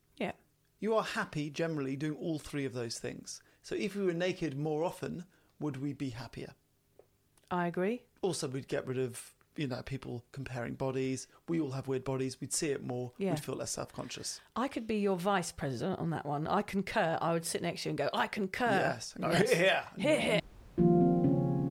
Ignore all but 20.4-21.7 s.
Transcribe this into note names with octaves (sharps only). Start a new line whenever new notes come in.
D#3 F3 G3 A#3 F4
C4
C#3 C#4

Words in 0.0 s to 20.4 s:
Yeah. You are happy generally doing all three of those things. So, if we were naked more often, would we be happier? I agree. also we'd get rid of you know people comparing bodies we all have weird bodies we'd see it more Yeah. we'd feel less self-conscious I could be your vice president on that one. I concur. I would sit next to you and go, I concur. yes, No, Yes. yeah Here, here.